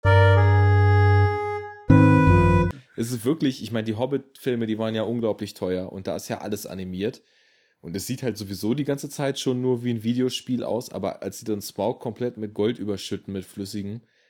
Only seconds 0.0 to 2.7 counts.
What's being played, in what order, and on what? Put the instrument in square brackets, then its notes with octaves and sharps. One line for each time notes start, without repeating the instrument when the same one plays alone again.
[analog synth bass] G2 [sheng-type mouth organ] A#4 D5
[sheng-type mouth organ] G#4
[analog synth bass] G#2 [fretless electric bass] D#3 C4 [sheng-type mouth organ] B4
[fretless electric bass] G#1 F3 [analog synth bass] F#2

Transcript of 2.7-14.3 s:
es ist wirklich, ich meine, die Hobbit-Filme, die waren ja unglaublich teuer und da ist ja alles animiert. Und es sieht halt sowieso die ganze Zeit schon nur wie ein Videospiel aus, aber als sie dann Smaug komplett mit Gold überschütten, mit flüssigen,